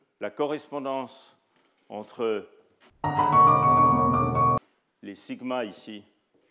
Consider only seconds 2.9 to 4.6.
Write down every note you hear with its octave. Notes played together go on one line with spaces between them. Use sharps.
D3 A#5
D3 B5
E1 C#6
D3 D6
E1 C#6
D3 C#6
E1 C#6
E1
D6
D3
C#6